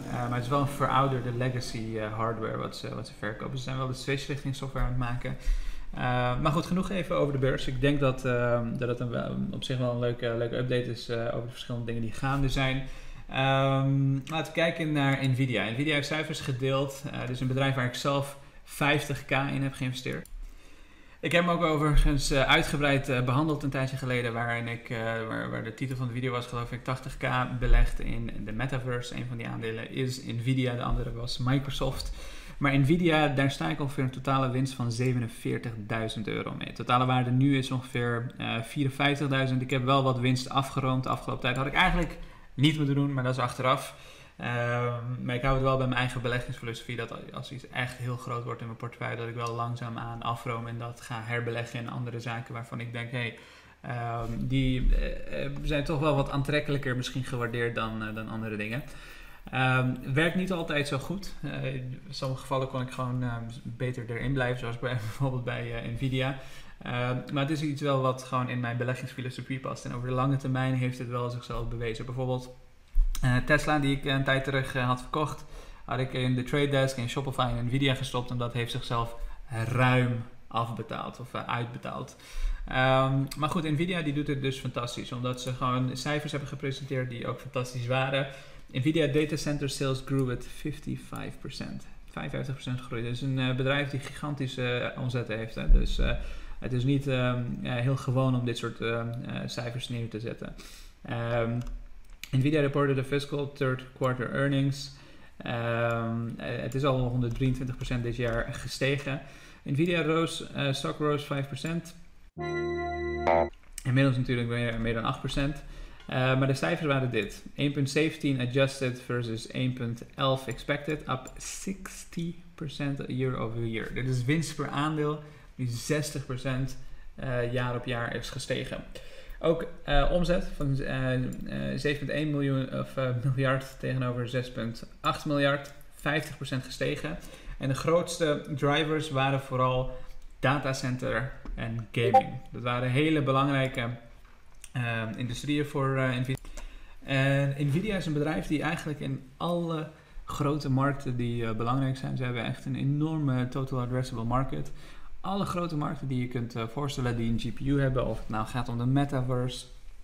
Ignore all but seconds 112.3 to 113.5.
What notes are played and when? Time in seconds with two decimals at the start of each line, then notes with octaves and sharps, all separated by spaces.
112.36 D#2 F4 B6
113.27 E2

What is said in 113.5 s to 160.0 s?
Inmiddels natuurlijk weer meer dan 8%. Uh, maar de cijfers waren dit: 1.17 adjusted versus 1.11 expected, up 60% year over year. Dit is winst per aandeel die 60% uh, jaar op jaar is gestegen. Ook uh, omzet van uh, uh, 7,1 miljoen, of, miljard tegenover 6,8 miljard. 50% gestegen. En de grootste drivers waren vooral datacenter en gaming. Dat waren hele belangrijke industrieën voor Nvidia. En Nvidia is een bedrijf die eigenlijk in alle grote markten die belangrijk zijn. Ze hebben echt een enorme total addressable market. Alle grote markten die je kunt voorstellen die een GPU hebben, of het nou gaat om de metaverse,